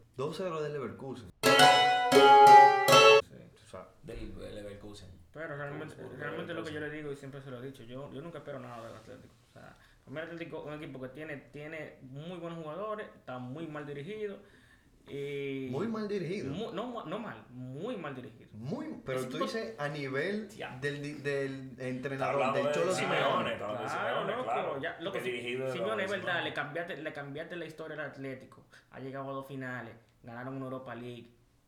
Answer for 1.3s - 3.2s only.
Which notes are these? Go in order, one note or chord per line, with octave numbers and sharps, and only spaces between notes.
C#4 A4
B4 F#5
C#4 G#4
G4
A4 C#5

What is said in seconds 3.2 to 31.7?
Sí. O sea, Del Leverkusen. Pero realmente, realmente lo que yo le digo y siempre se lo he dicho, yo, yo nunca espero nada del Atlético. O sea, para mí el Atlético es un equipo que tiene, tiene muy buenos jugadores, está muy mal dirigido. Y muy mal dirigido. No, no mal, muy mal dirigido. Muy, pero tú tipo- dices a nivel del, di- del entrenador, del de Cholo Simeone, Simeone. de Claro, Simeone, loco, claro. ya, loco, si- de Simeone, es verdad, le cambiaste, le cambiaste la historia al Atlético. Ha llegado a dos finales, ganaron una Europa League.